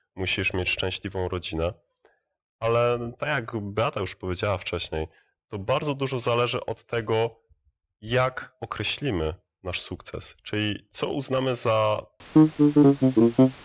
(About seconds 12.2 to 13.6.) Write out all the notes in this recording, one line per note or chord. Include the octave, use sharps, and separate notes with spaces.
D#3
D3
D3
C#3
C3
A2
A#2
C3